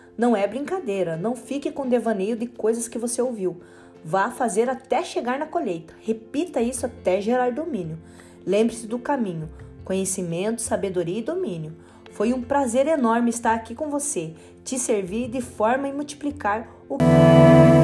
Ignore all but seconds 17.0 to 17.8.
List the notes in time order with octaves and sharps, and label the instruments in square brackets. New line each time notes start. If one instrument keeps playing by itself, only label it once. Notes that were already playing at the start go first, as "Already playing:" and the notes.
Already playing: [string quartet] E2 D3 B3 E4